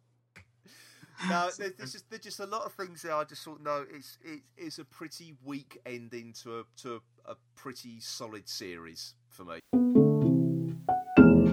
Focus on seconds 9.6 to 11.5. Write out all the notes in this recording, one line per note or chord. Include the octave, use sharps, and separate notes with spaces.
B3
D3 A3
C3 E3
F#5
F1 E2 F6 E7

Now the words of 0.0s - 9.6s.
No, there's, there's just there's just a lot of things there. I just thought, no, it's it's, it's a pretty weak ending to a to a, a pretty solid series for me.